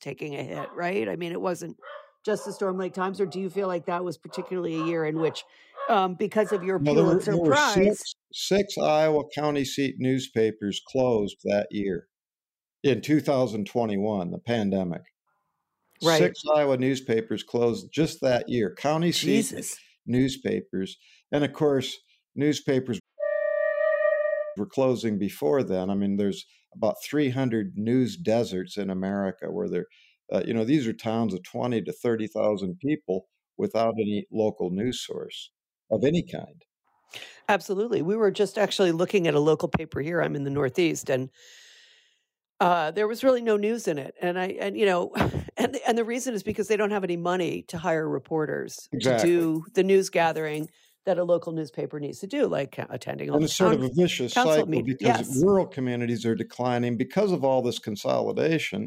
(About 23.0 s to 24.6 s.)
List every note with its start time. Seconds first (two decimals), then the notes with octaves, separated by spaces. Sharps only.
23.18 D5 D#5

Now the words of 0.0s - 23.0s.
taking a hit, right? I mean, it wasn't just the Storm Lake Times, or do you feel like that was particularly a year in which, um, because of your well, Pulitzer there were, there Prize, six, six Iowa county seat newspapers closed that year in 2021, the pandemic. Right. Six Iowa newspapers closed just that year. County Jesus. seat newspapers, and of course, newspapers